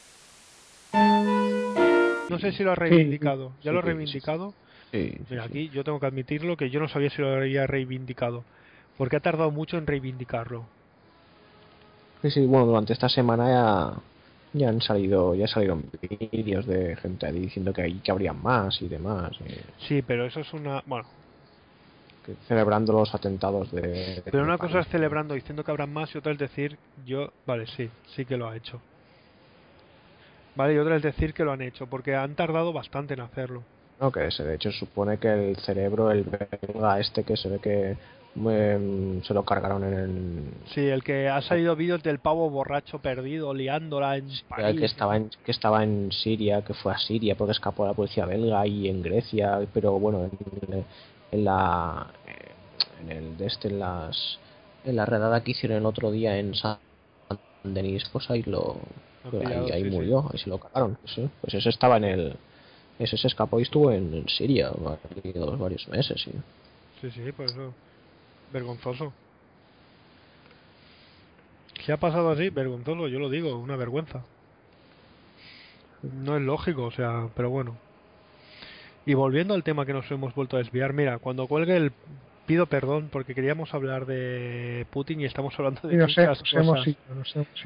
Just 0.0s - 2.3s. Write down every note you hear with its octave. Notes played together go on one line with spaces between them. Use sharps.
G#3 A5
B4
D4 F4 A#4 E5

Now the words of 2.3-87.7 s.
no sé si lo ha reivindicado. ¿Ya sí, lo ha reivindicado? Sí, sí, Mira, sí. aquí yo tengo que admitirlo que yo no sabía si lo había reivindicado. Porque ha tardado mucho en reivindicarlo. Sí, sí, bueno, durante esta semana ya, ya han salido, ya salieron vídeos de gente ahí diciendo que, hay, que habrían más y demás, eh, Sí, pero eso es una. Bueno, celebrando los atentados de. de pero una cosa es celebrando diciendo que habrá más y otra es decir, yo. Vale, sí, sí que lo ha hecho. Vale, y otra es decir que lo han hecho, porque han tardado bastante en hacerlo. No, que se, de hecho supone que el cerebro, el belga este que se ve que em, se lo cargaron en el, Sí, el que ha salido vídeos del pavo borracho perdido, liándola en París. el que estaba en que estaba en Siria, que fue a Siria porque escapó a la policía belga y en Grecia, pero bueno, en, en la en el de este en las en la redada que hicieron el otro día en San Denis, pues ahí lo ahí, pillado, ahí sí, sí. murió, ahí se lo cagaron, sí. Pues ese estaba en el ese se escapó y estuvo en, en Siria varios, varios meses, sí. Sí, sí, por eso. Vergonzoso. ¿Qué ha pasado así? Vergonzoso, yo lo digo, una vergüenza. No es lógico, o sea, pero bueno. Y volviendo al tema que nos hemos vuelto a desviar, mira, cuando cuelgue el. Pido perdón porque queríamos hablar de Putin y estamos hablando de sé, muchas nos hemos cosas. ido, nos hemos